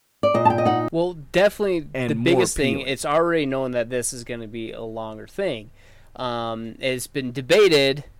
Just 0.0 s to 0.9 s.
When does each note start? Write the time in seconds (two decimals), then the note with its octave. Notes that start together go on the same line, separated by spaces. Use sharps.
0.23 D5
0.34 A#2 D#5
0.45 A5
0.50 G5
0.58 D#5
0.65 D#4 F#5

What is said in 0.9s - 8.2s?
Well, definitely And the biggest thing. It's already known that this is going to be a longer thing. Um, it's been debated